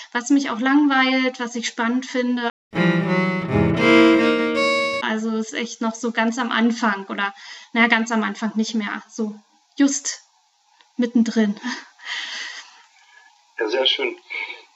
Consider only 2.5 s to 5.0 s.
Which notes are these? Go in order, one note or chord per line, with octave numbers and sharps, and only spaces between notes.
E3 F3 G3
F#3
E2 G#2 C3
A#3 E4 C5
A#3 D#4
C#5